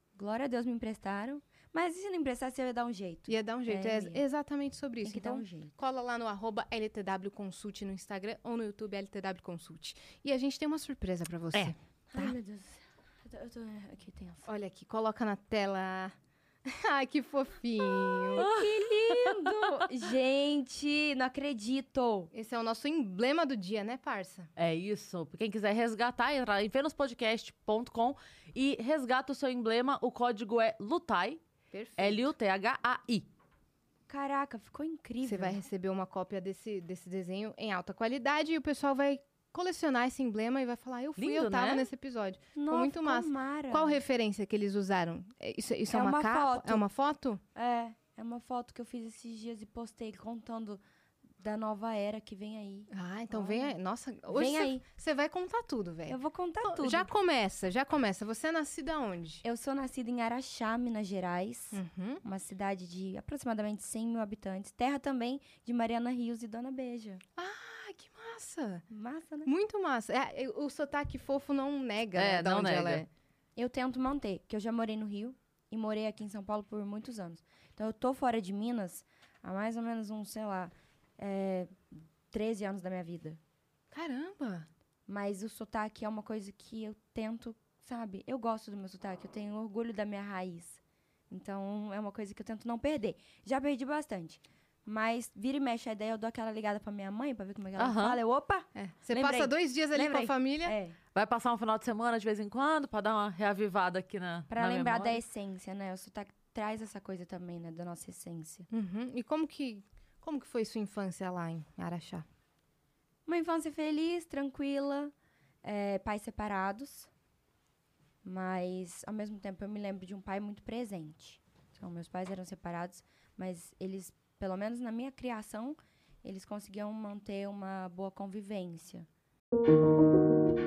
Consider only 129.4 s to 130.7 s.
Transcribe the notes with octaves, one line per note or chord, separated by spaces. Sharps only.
A#3
D#3
D#4
D#4
F#4
A#3
F4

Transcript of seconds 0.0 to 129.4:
Glória a Deus me emprestaram. Mas e se não emprestasse, eu ia dar um jeito. Ia dar um jeito. É, É, exatamente sobre Tem isso. que dar Então, um jeito. cola lá no arroba LTW Consult no Instagram ou no YouTube LTW Consult. E a gente tem uma surpresa pra você. É. Ai, meu Deus. Eu tô, eu tô aqui tenso. Olha aqui, coloca na tela. Ai, que fofinho. Que lindo! Gente, não acredito. Esse é o nosso emblema do dia, né, parça? É isso. Quem quiser resgatar, entra em venuspodcast.com e resgata o seu emblema. O código é LUTAI, Perfeito. L-U-T-H-A-I. Caraca, ficou incrível. Você vai receber uma cópia desse, desse desenho em alta qualidade e o pessoal vai colecionar esse emblema e vai falar: Eu fui, Lindo, eu tava né? nesse episódio. Nossa, Ficou muito massa. mara. Qual referência que eles usaram? É- Isso, isso é, É uma, uma capa? foto. É uma foto? É, é uma foto que eu fiz esses dias e postei contando da nova era que vem aí. Ah, então vem aí. Nossa, hoje Vem aí. você vai contar tudo, velho. Eu vou contar Então, tudo. Já começa, já começa. Você é nascida onde? Eu sou nascida em Araxá, Minas Gerais. Uhum. Uma cidade de aproximadamente 100 mil habitantes. Terra também de Mariana Rios e Dona Beija. Ah, que massa. Massa, né? Muito massa. É, o sotaque fofo não nega É, né, não onde ela nega. é. Eu tento manter, que eu já morei no Rio e morei aqui em São Paulo por muitos anos. Então eu tô fora de Minas há mais ou menos uns, sei lá, é, 13 anos da minha vida. Caramba. Mas o sotaque é uma coisa que eu tento, sabe? Eu gosto do meu sotaque, eu tenho orgulho da minha raiz. Então, é uma coisa que eu tento não perder. Já perdi bastante. Mas vira e mexe a ideia, eu dou aquela ligada pra minha mãe pra ver como é que ela Aham. fala. Eu, opa! É. Você Lembrei. passa dois dias ali com Lembrei. a família. É, Vai passar um final de semana de vez em quando pra dar uma reavivada aqui na. pra na lembrar da memória? essência, né? O sotaque traz essa coisa também, né? Da nossa essência. Uhum. E como que, como que foi sua infância lá em Araxá? Uma infância feliz, tranquila, é, pais separados. Mas, ao mesmo tempo, eu me lembro de um pai muito presente. Então, meus pais eram separados, mas eles, pelo menos na minha criação, eles conseguiam manter uma boa convivência.